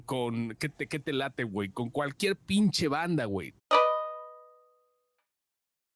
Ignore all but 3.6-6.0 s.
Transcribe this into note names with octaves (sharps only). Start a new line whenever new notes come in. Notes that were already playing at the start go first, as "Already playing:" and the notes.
B4 D5 D#5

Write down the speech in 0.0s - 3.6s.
con- ¿qué, te, ¿Qué te late, güey? Con cualquier pinche banda, güey.